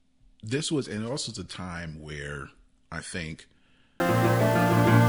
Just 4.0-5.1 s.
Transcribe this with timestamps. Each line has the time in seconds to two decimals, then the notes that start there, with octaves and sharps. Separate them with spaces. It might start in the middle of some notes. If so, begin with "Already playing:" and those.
Already playing: F3 C4
4.09 A#2
4.24 A#2
4.40 A3 D4
4.55 F3
4.71 A#2
4.87 A#2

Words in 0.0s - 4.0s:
this was and also the time where I think